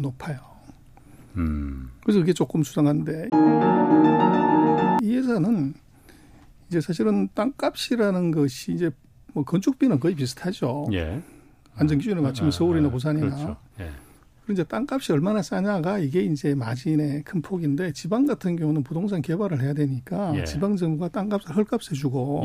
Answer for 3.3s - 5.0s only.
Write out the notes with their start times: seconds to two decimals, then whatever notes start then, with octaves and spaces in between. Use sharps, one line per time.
3.32 D#3 G#5
3.46 A#3
3.61 F#3 A5
3.75 D4
3.90 D#3 G#5
4.04 A#3 A5
4.19 F#3 A#5
4.33 D4 A5
4.48 D#3 G#5
4.63 A#3 G#5
4.78 F#3 A5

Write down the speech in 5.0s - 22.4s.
이 회사는 이제 사실은 땅값이라는 것이 이제 뭐 건축비는 거의 비슷하죠. 예. 안전 기준에 맞추면 아, 서울이나 아, 부산이나 그렇죠. 예. 이제 땅값이 얼마나 싸냐가 이게 이제 마진의 큰 폭인데 지방 같은 경우는 부동산 개발을 해야 되니까 예. 지방 정부가 땅값을 헐값에 주고